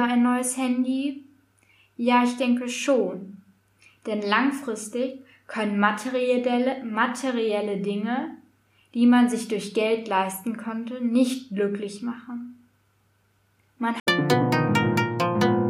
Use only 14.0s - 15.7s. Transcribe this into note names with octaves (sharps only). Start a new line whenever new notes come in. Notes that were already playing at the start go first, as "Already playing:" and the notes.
F3 D5
D3
B2 B3
D3
D#3 D#4
G#2
A#4
A#2
A#4
F3
G#2
A#2 B3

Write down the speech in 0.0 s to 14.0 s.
ein neues Handy? Ja, ich denke schon. Denn langfristig können materielle, materielle Dinge, die man sich durch Geld leisten konnte, nicht glücklich machen. Man